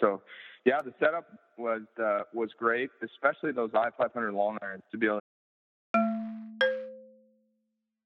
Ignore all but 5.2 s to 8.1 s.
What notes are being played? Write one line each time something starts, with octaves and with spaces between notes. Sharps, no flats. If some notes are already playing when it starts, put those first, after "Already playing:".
A3
C5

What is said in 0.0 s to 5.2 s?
So yeah, the setup was uh, was great, especially those i500 long irons to be able